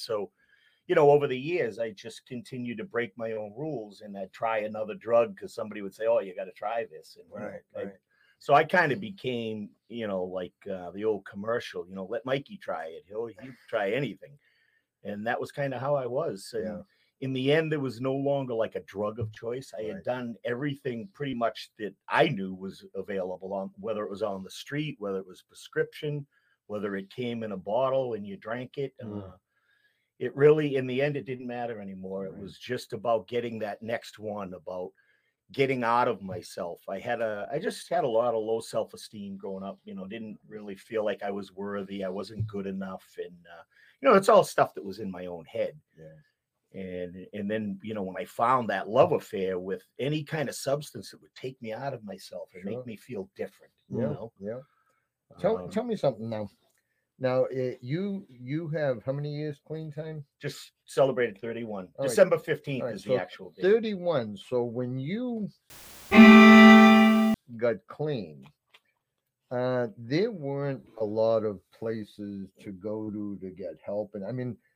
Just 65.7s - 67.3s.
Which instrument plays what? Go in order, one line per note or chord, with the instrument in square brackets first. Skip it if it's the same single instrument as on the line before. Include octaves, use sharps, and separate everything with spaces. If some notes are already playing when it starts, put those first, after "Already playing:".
[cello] A3 G4